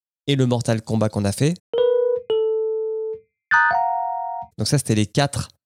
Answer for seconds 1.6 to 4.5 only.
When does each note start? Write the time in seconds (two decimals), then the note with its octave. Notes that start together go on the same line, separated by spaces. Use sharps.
1.74 A#4 B4
2.30 A4
3.51 A#5 D#6 F#6 G6 A6
3.71 F5 F#5 A#5